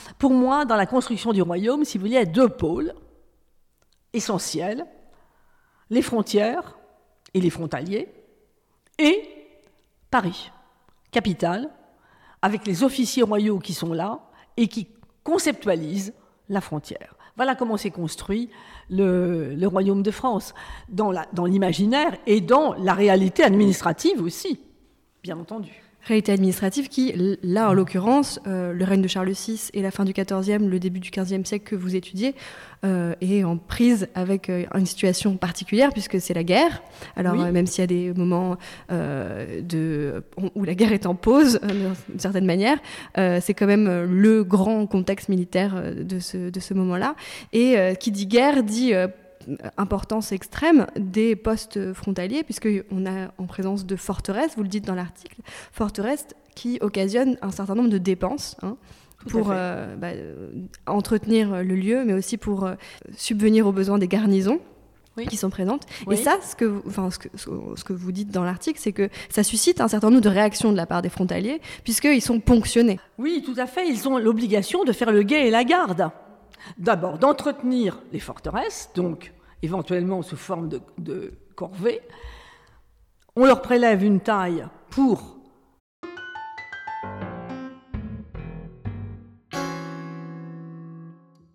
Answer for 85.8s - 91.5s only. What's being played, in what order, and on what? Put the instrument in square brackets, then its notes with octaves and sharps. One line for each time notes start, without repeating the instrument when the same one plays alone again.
[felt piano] F4
F#6
A5
B6
G6
A5
G1
A#1
C4
[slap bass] A#1 D#2 A2 G#3
E1 D#3
G#1 G2 A#3
[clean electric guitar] E3 [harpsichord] C4 C#4 F#4